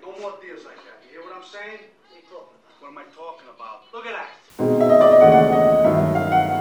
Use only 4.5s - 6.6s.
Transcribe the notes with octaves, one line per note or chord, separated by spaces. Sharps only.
B2 G#3 C4 D#4
E5
D#5
D5
D#5
D#2 C#3 E3 A3 C#4 F#5
F#5
D#5
G2 D#3 F#3 E5
F5
F#5